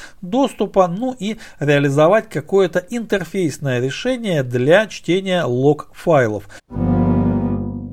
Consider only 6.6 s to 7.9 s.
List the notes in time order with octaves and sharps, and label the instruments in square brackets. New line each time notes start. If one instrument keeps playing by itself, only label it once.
[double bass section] G1 F3 G3 A#3 B3